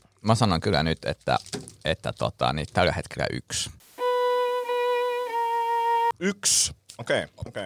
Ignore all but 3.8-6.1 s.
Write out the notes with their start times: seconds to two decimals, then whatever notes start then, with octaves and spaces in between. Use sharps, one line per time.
3.99 B4
4.65 B4
5.30 A#4